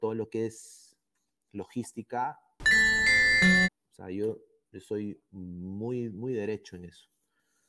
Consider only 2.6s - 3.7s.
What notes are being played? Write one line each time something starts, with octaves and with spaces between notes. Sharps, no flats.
A6
A3 B6
C4 C7
F#3 A6